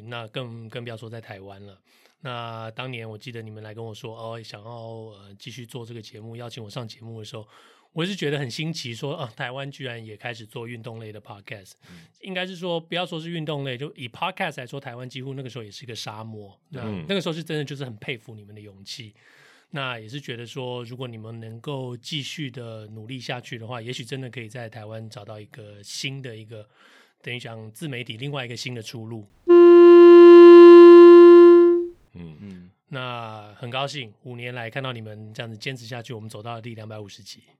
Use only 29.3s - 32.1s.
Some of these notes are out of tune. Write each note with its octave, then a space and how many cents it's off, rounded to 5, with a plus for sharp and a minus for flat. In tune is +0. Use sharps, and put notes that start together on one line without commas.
F4 -15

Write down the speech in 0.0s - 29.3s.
那更更不要说在台湾了。那当年我记得你们来跟我说，哦，想要呃继续做这个节目，邀请我上节目的时候。我是觉得很新奇，说啊，台湾居然也开始做运动类的 podcast，嗯、应该是说不要说是运动类，就以 podcast 来说，台湾几乎那个时候也是一个沙漠。那、嗯、那个时候是真的就是很佩服你们的勇气，那也是觉得说，如果你们能够继续的努力下去的话，也许真的可以在台湾找到一个新的一个等于讲自媒体另外一个新的出路。